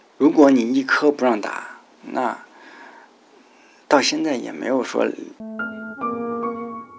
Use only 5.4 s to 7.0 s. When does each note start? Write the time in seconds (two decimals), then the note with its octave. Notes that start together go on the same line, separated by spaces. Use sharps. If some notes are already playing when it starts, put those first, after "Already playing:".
Already playing: A3
5.59 F6
5.96 C#4
6.01 A#3 D6
6.43 C#6